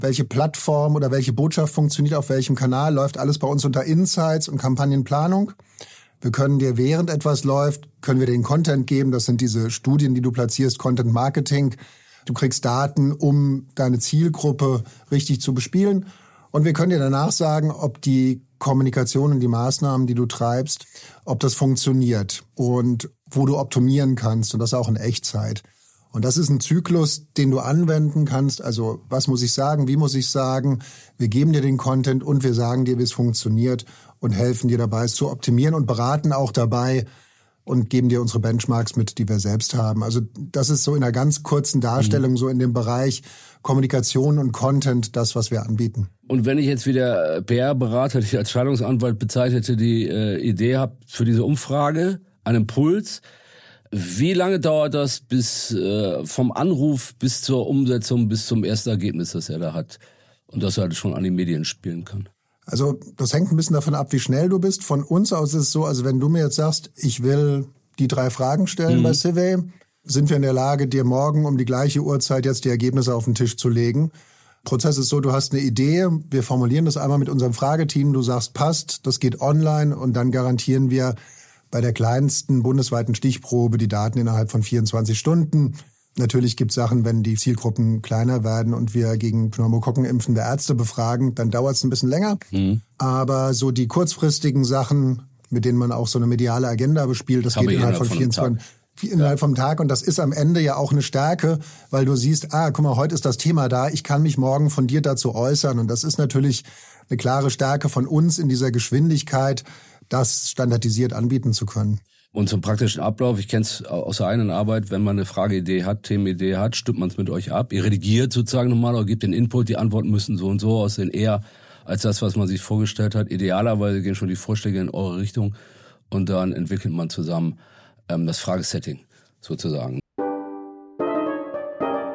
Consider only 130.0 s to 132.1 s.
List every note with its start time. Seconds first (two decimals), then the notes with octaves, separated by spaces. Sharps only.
130.18 D4 G4 B4
130.99 D4 F4 A4 C5 D#5
131.07 E5
131.15 D#4 D#5
131.26 C#5
131.54 D5
131.80 C#4 E4 G4 A#4 D#5
131.94 D5